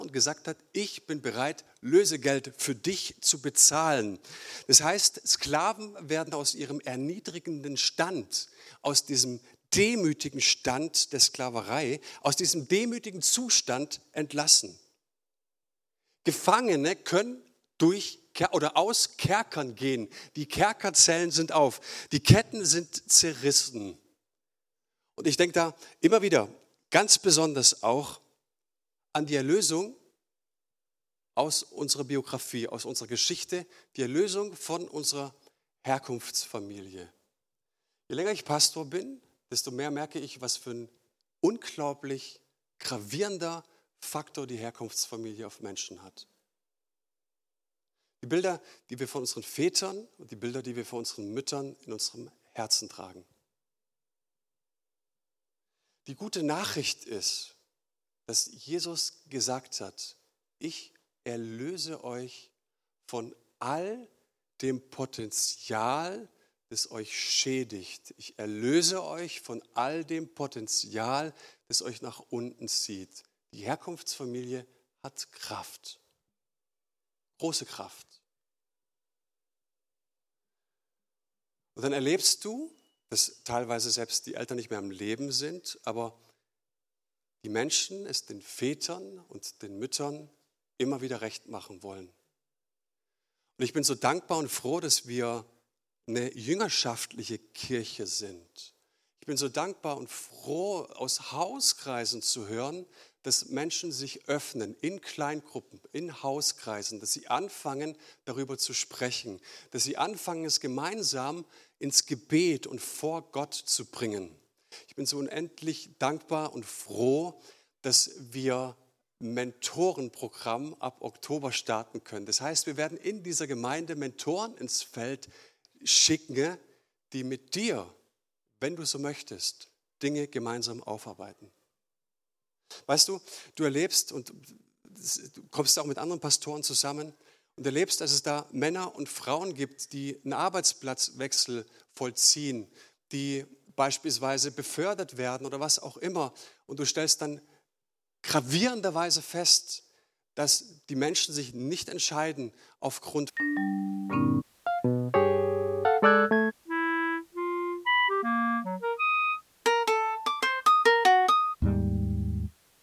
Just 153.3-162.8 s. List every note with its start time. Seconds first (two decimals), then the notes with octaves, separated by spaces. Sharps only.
153.37 D4 A#6
153.57 G3
154.10 G2 A#2 D3 B3 C#4 D#4
154.67 F5
154.84 B2
155.14 G2 G4 G#4 C#5
155.85 A4 F5 F#5
156.02 G#3 A4 D5 E6 F#6 G#6
156.31 A3 G#6
156.68 E4
157.34 F4
157.86 B5
158.09 G4
158.23 A#3
158.65 F#3
158.82 A#4
158.99 D#6
159.66 A#4
159.87 A4
160.26 D6
160.42 C5
160.66 D#6
160.85 A#4
161.05 F#4
161.28 D#6
161.62 D#2 G#2 G3